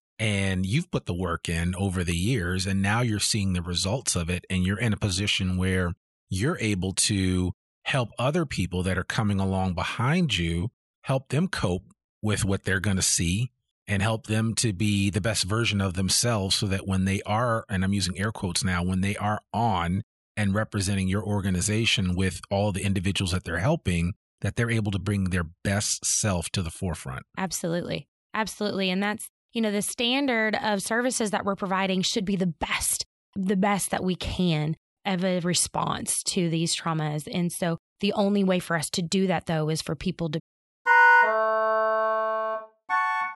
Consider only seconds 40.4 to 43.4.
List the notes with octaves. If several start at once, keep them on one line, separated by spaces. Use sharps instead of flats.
B4 A#5 C6
A3
F#5 A5 C#6